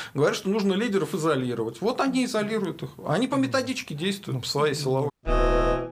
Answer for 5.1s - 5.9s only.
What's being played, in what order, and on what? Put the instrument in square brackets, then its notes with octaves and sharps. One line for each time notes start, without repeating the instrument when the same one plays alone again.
[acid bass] D1 [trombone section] B2 [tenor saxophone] E3 [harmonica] A3 C4 D#5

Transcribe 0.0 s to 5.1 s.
Говорит, что нужно лидеров изолировать. Вот они изолируют их. Они по методичке действуют, ну, по своей силовой.